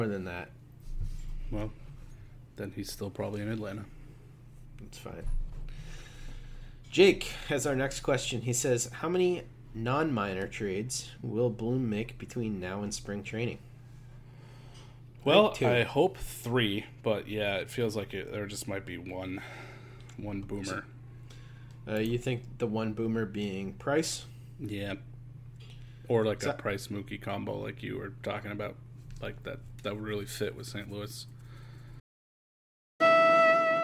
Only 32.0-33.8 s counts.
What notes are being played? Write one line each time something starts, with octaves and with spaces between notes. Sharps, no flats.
E5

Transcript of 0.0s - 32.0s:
than that. Well, then he's still probably in Atlanta. That's fine. Jake has our next question. He says, "How many non-minor trades will Bloom make between now and spring training?" Well, two. I hope three, but yeah, it feels like it, there just might be one, one boomer. Uh, you think the one boomer being Price? Yeah, or like So- a Price Mookie combo, like you were talking about, like that that would really fit with St. Louis.